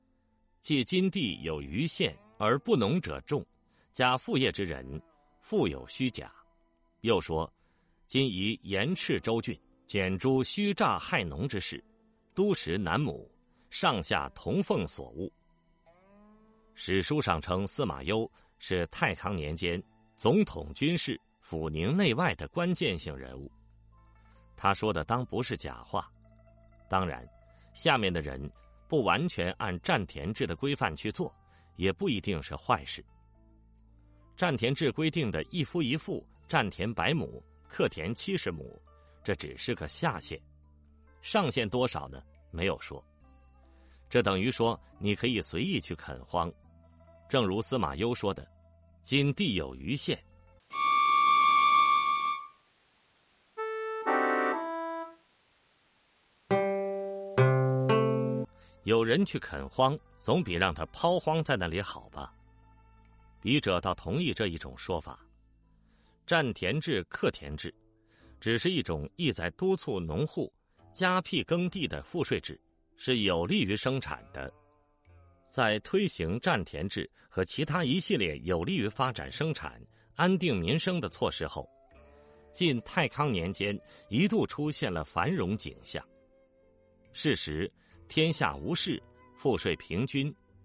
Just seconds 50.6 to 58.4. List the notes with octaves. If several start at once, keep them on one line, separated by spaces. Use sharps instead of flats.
C#6 D6
A4
C4 D4 D#4 F#4 G4 A4
E4
G3
C3
A3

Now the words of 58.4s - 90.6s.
有人去垦荒，总比让他抛荒在那里好吧？”笔者倒同意这一种说法。占田制、克田制，只是一种意在督促农户加辟耕地的赋税制是有利于生产的。在推行占田制和其他一系列有利于发展生产、安定民生的措施后，晋太康年间一度出现了繁荣景象。是时，天下无事，赋税平均，